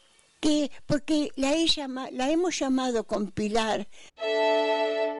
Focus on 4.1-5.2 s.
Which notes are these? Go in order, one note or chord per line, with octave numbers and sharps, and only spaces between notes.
D4 A4 E5